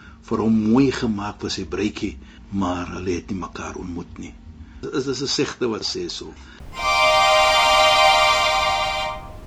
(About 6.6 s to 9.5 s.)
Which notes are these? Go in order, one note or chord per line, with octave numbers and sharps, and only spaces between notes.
D#5 F5 G5 A#5 C6 D6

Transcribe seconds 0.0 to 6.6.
vir hom mooi gemaak vir sy bruikie maar hulle het nie mekaar ontmoet nie. Is dis 'n segte wat sê so